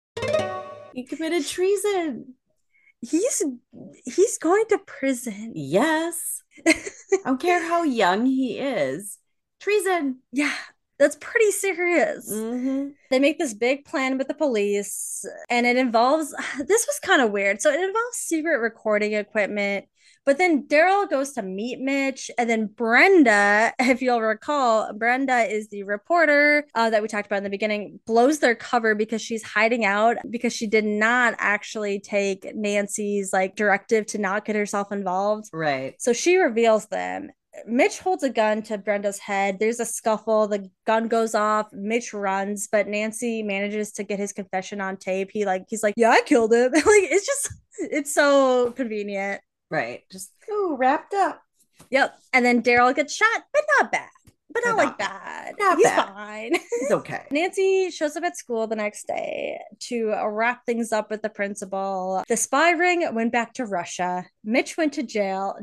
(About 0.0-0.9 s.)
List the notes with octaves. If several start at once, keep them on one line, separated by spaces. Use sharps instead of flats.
A#4
C5
D5
D#5
F#4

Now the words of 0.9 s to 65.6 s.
He committed treason. He's he's going to prison. Yes. I don't care how young he is. Treason. Yeah, that's pretty serious. Mm-hmm. They make this big plan with the police, and it involves this was kind of weird. So it involves secret recording equipment but then Daryl goes to meet Mitch, and then Brenda, if you'll recall, Brenda is the reporter uh, that we talked about in the beginning, blows their cover because she's hiding out because she did not actually take Nancy's like directive to not get herself involved. Right. So she reveals them. Mitch holds a gun to Brenda's head. There's a scuffle. The gun goes off. Mitch runs, but Nancy manages to get his confession on tape. He like he's like, "Yeah, I killed him." like it's just it's so convenient. Right. Just oh, wrapped up. Yep. And then Daryl gets shot, but not bad. But, not, not like bad. Not He's bad. fine. He's okay. Nancy shows up at school the next day to wrap things up with the principal. The spy ring went back to Russia. Mitch went to jail.